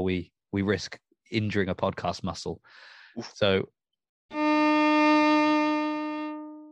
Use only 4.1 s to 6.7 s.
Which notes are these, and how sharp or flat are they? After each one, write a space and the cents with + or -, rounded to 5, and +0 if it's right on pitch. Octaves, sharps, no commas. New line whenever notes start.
D#4 -45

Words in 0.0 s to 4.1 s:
we, we risk injuring a podcast muscle. So,